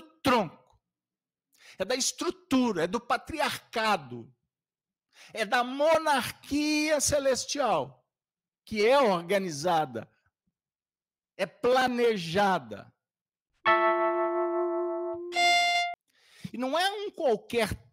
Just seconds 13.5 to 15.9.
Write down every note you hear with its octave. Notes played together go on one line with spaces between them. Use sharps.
F4 E5 A5 C#6
F5